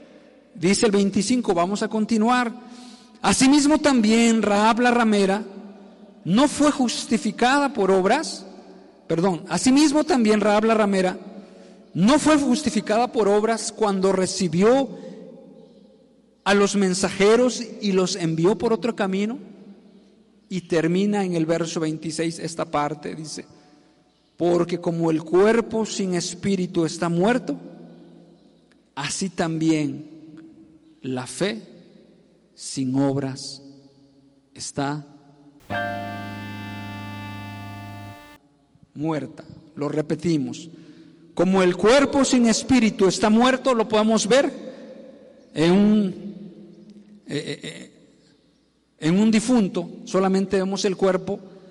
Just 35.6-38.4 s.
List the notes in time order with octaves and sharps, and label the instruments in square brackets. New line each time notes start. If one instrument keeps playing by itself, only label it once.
[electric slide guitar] G#2 F#3 C4 [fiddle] D4 [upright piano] D5 F5 G6